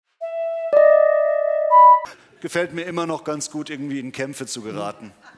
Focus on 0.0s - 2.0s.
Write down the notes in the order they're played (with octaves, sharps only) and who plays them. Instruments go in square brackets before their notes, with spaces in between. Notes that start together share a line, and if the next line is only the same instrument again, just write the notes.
[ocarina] E5
[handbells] D5 D#5
[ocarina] B5